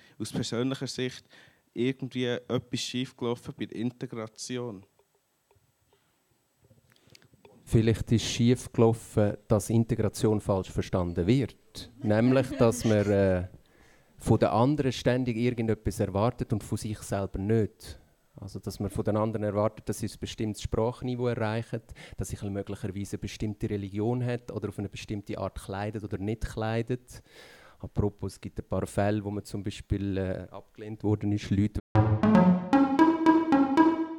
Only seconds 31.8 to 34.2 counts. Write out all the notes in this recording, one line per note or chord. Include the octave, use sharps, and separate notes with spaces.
A2
A3
F#3
C#4
E4
E4
C#4
E4